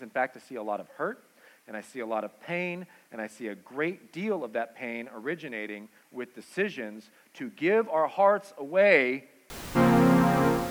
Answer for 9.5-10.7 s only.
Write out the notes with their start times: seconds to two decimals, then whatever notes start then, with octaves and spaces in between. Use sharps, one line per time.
9.74 C#3 F3 A#3 C4